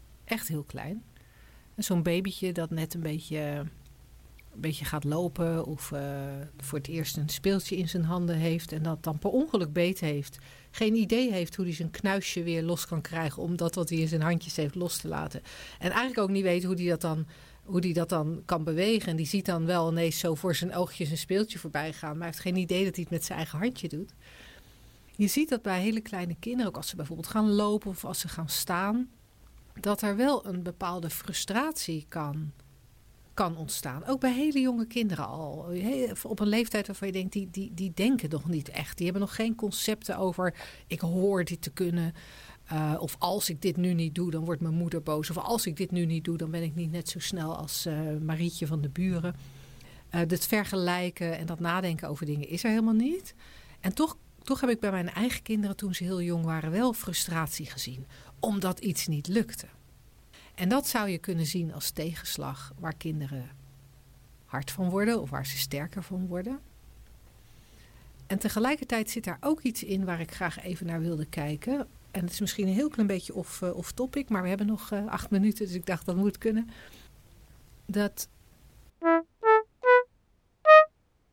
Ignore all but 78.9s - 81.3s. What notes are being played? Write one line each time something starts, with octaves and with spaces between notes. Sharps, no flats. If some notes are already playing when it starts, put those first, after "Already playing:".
E4
A4
B4
D#5